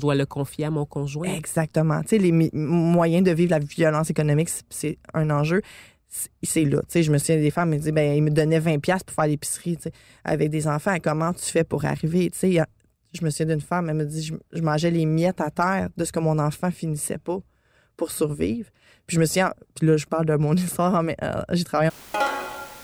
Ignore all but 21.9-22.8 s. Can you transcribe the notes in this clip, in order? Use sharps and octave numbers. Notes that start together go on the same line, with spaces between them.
G#3
C#4
B2